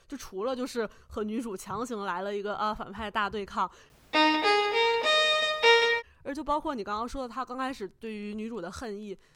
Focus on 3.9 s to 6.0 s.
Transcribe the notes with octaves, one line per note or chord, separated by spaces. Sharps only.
D#4
G#4
A#4
D#5
A#4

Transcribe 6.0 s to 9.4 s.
而就包括你刚刚说的，他刚开始对于女主的恨意，